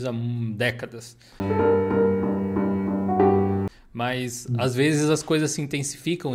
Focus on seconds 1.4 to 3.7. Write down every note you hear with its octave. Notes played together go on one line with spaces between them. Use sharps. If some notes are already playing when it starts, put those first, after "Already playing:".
Already playing: G2
A4
G2 A#4
G2 A#4
G2
G2
G2
F#4
G2 G4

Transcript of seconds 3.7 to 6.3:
Mas hum. às vezes as coisas se intensificam